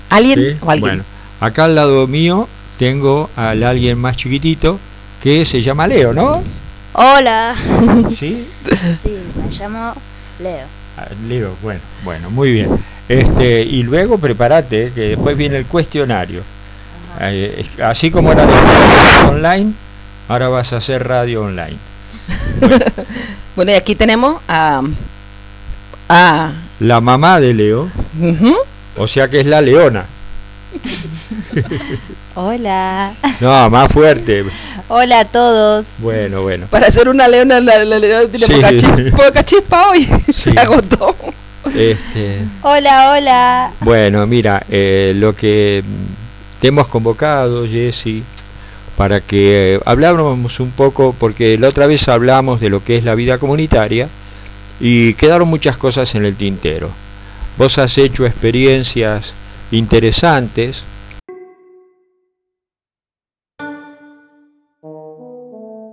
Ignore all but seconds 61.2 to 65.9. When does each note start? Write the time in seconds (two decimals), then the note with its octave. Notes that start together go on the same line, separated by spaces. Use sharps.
61.29 F#4
63.59 D4
64.84 D#3
65.19 B3
65.52 A3